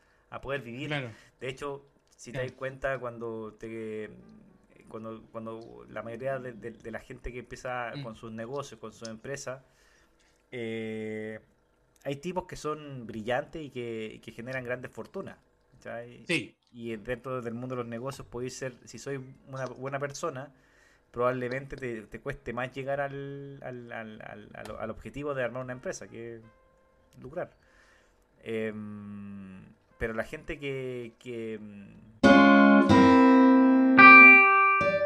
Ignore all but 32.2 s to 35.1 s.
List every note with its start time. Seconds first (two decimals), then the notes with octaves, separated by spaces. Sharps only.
32.23 G#3 C#4 F4
32.89 A#3 C4 E4
33.99 G4
34.81 D5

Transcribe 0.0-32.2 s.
a poder vivir. De hecho, si te das cuenta, cuando te. Cuando, cuando la mayoría de, la gente que empieza mm. con sus negocios, con sus empresas, eh, hay tipos que son brillantes y que, generan grandes fortunas. Sí. Y dentro del mundo de los negocios podéis ser, si sois una buena persona, probablemente te, cueste más llegar al, al, al, al, objetivo de armar una empresa, que lucrar. Em, pero la gente que, que,